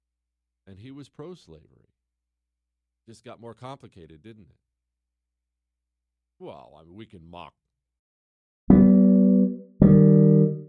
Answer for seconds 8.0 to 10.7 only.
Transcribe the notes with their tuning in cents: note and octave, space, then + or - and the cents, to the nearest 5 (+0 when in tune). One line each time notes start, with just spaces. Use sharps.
G3 -30 B3 +0
D#3 -30 G3 -25